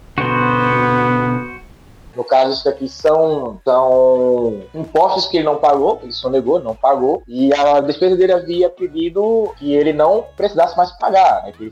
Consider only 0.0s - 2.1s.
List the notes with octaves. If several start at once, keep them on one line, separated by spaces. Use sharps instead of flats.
B2 D3 B3 F#4 C5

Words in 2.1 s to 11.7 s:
No caso, isso aqui são, são impostos que ele não pagou, ele sonegou, não pagou, e a defesa dele havia pedido que ele não precisasse mais pagar, né, que ele